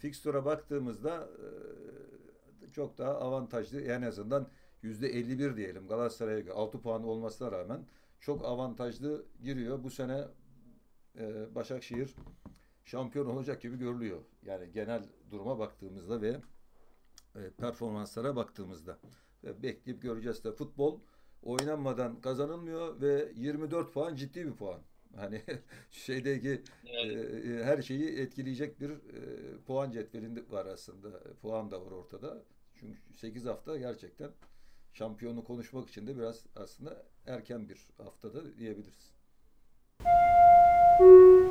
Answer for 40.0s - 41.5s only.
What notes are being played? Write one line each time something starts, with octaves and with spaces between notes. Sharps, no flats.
F5
F#4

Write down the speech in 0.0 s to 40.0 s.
fixture'a baktığımızda e, çok daha avantajlı. En azından yüzde 51 diyelim Galatasaray'a göre 6 puan olmasına rağmen çok avantajlı giriyor. Bu sene e, Başakşehir şampiyon olacak gibi görülüyor. Yani genel duruma baktığımızda ve e, performanslara baktığımızda. Ve bekleyip göreceğiz de futbol oynanmadan kazanılmıyor ve 24 puan ciddi bir puan. Hani şeydeki evet. e, her şeyi etkileyecek bir e, puan cetvelinde var aslında. Puan da var ortada. Çünkü 8 hafta gerçekten şampiyonu konuşmak için de biraz aslında erken bir haftada diyebiliriz.